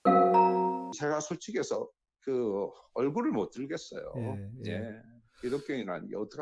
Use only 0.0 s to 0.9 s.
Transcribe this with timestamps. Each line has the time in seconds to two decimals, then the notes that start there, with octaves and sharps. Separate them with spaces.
0.05 F#3 C4 A#4 F5
0.34 A#5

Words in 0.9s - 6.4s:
제가 솔직해서 그 얼굴을 못 들겠어요. 예, 예. 예. 기독교인이라는 게 어떻게